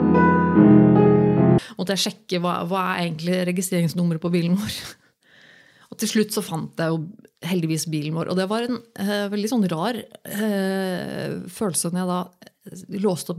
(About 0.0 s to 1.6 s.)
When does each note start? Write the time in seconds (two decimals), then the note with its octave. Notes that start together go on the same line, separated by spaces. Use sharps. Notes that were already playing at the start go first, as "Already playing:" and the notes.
Already playing: F2 D#3 G#3 B3
0.14 B4
0.55 F2 C3 D#3 G#3
0.95 G#4
1.37 C3 F3 G#3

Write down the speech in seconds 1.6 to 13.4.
Måtte jeg sjekke hva, hva er egentlig registreringsnummeret på bilen vår. Og til slutt så fant jeg jo heldigvis bilen vår. Og det var en uh, veldig sånn rar uh, følelse når jeg da låste opp